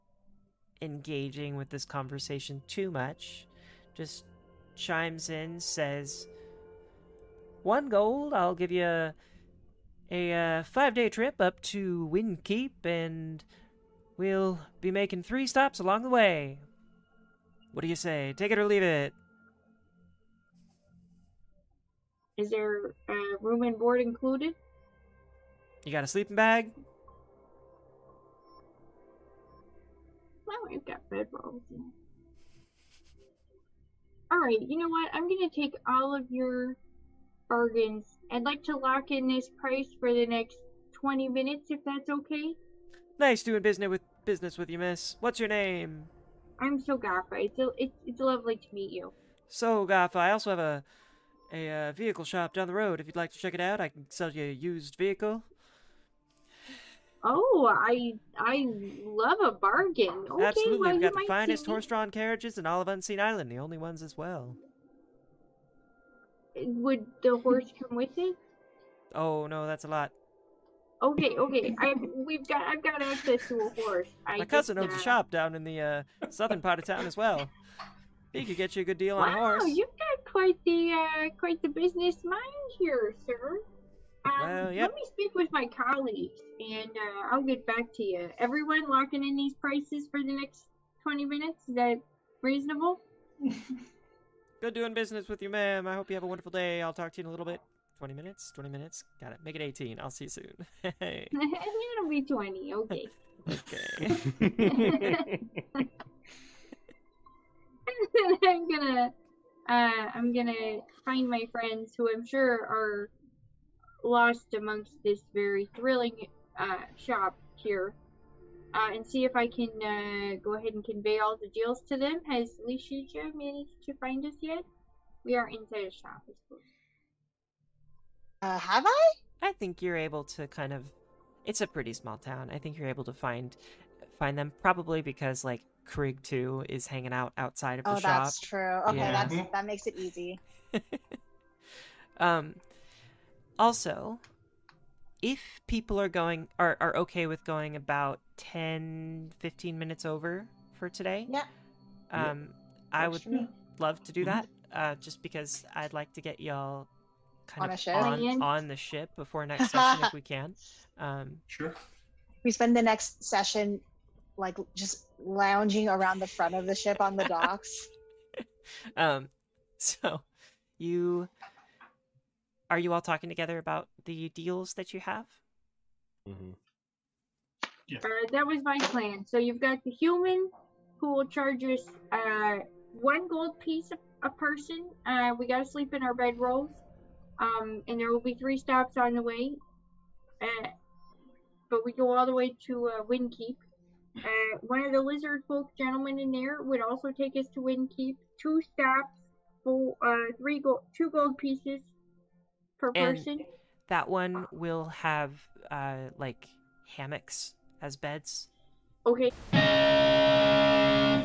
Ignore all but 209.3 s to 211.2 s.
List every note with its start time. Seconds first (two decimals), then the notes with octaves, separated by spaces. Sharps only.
209.54 C#4 D#5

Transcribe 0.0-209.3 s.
engaging with this conversation too much, just chimes in, says, "One gold, I'll give you a, a uh, five-day trip up to Windkeep, and we'll be making three stops along the way. What do you say? Take it or leave it." Is there uh, room and board included? You got a sleeping bag? Well, we've got bedrolls. And... All right, you know what? I'm gonna take all of your bargains. I'd like to lock in this price for the next 20 minutes, if that's okay. Nice doing business with business with you, miss. What's your name? I'm Sogafa. It's a, it's, it's lovely to meet you. Sogafa, I also have a a uh, vehicle shop down the road. If you'd like to check it out, I can sell you a used vehicle. Oh, I I love a bargain. Okay, Absolutely, well, we've got the finest see horse-drawn carriages in all of Unseen Island, the only ones as well. Would the horse come with it? Oh no, that's a lot. Okay, okay. I we've got I've got access to a horse. I My cousin owns a uh, shop down in the uh, southern part of town as well. He could get you a good deal on a Wow, you've got quite the uh, quite the business mind here, sir. Um, Well, yep. Let me speak with my colleagues, and uh, I'll get back to you. Everyone locking in these prices for the next twenty minutes. Is that reasonable? Good doing business with you, ma'am. I hope you have a wonderful day. I'll talk to you in a little bit. 20 minutes? 20 minutes? Got it. Make it 18. I'll see you soon. Hey. It'll be twenty. Okay. okay. I'm gonna uh, I'm gonna find my friends who I'm sure are lost amongst this very thrilling uh, shop here, uh, and see if I can uh, go ahead and convey all the deals to them. Has Lishuja managed to find us yet? We are inside a shop, I suppose. Uh, have I? I think you're able to kind of. It's a pretty small town. I think you're able to find find them probably because like Krieg too is hanging out outside of the Oh, shop. that's true. Okay, Yeah. that's Mhm. that makes it easy. Um, also, if people are going are, are okay with going about 10, 15 minutes over for today, Yeah. um, I would Works for love to do that. Uh, just because I'd like to get y'all kind On of a on, on the ship before next session if we can. Um, Sure. We spend the next session like just lounging around the front of the ship on the docks. um, so you are you all talking together about the deals that you have? Mhm. Uh, that was my plan. So you've got the human who will charge us uh, one gold piece a, a person. Uh, we gotta sleep in our bedrolls. Um, and there will be three stops on the way. Uh, but we go all the way to uh, Windkeep. Uh, one of the lizard folk gentlemen in there would also take us to Windkeep. Two stops for uh, three gold, two gold pieces per And- person. That one will have uh like hammocks as beds Okay.